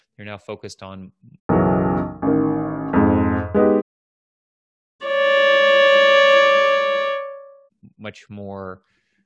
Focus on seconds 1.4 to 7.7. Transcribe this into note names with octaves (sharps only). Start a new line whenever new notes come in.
B1 F#2 C#3 E3 F#3
A1 D#3
F2 G#2
G#3 B3 D#4 G4
C#5 D5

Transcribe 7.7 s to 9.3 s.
much more